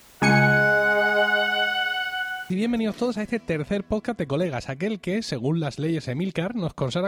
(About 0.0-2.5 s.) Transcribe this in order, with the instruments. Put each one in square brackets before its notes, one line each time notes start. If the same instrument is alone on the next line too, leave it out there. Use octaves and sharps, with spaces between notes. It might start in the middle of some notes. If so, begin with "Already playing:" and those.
[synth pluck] C#2 G#5 C#7 [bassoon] G#3 [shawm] F#5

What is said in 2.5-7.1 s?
y bienvenidos todos a este tercer podcast de Colegas, aquel que, según las leyes Emilcar, nos consagra